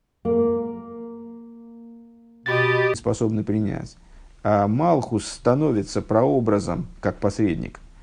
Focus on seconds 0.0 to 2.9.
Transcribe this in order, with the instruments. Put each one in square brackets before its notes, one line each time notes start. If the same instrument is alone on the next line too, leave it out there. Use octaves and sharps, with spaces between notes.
[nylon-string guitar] A#3
[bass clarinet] B2 [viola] G4 D#5 [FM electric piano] B5 A6